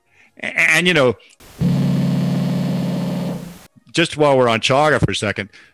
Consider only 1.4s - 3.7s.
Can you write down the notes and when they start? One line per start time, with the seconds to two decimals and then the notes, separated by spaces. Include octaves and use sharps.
1.61 C#3 F3 G3 B3